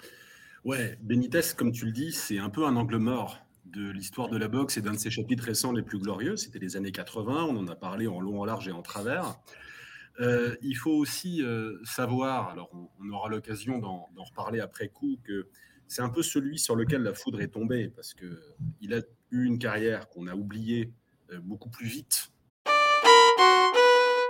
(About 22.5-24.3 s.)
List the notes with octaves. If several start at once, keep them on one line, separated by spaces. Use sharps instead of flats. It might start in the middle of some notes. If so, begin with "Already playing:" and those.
D5
A#4 B5
F#4 C6
B4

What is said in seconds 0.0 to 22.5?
Ouais, Benitez, comme tu le dis, c'est un peu un angle mort de l'histoire de la boxe et d'un de ses chapitres récents les plus glorieux. C'était les années 80, on en a parlé en long, en large et en travers. Euh, il faut aussi euh, savoir, alors on, aura l'occasion d'en reparler après coup, que c'est un peu celui sur lequel la foudre est tombée, parce qu'il a eu une carrière qu'on a oubliée euh, beaucoup plus vite